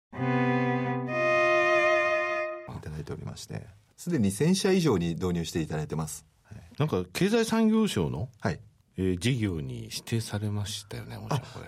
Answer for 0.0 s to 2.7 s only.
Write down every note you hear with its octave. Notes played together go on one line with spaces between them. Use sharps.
C3 B3
F4 D#5